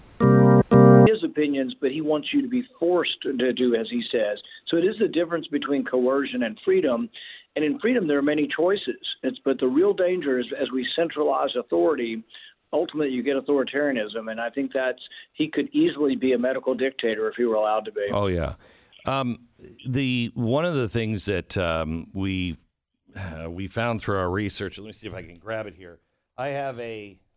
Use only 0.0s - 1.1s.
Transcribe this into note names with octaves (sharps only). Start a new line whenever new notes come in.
C3 G3 A#3
C3 G3 A#3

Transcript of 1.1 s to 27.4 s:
has opinions, but he wants you to be forced to do as he says. So it is the difference between coercion and freedom. And in freedom, there are many choices. It's but the real danger is as we centralize authority ultimately you get authoritarianism, and I think that's he could easily be a medical dictator if he were allowed to be. Oh yeah. Um, the one of the things that um, we uh, we found through our research. Let me see if I can grab it here. I have a.